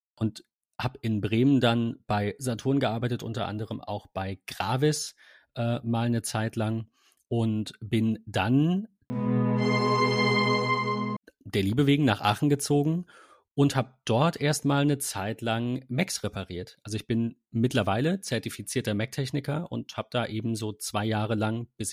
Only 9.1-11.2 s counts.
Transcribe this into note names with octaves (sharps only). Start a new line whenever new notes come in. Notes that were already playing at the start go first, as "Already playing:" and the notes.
Already playing: B2 G#3 B3
C6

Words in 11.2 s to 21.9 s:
der Liebe wegen nach Aachen gezogen und habe dort erstmal eine Zeit lang Macs repariert. Also ich bin mittlerweile zertifizierter Mac-Techniker und habe da eben so zwei Jahre lang, bis